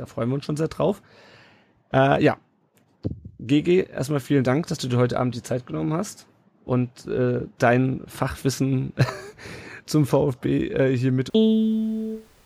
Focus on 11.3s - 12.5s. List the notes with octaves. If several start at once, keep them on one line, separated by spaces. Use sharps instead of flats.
A3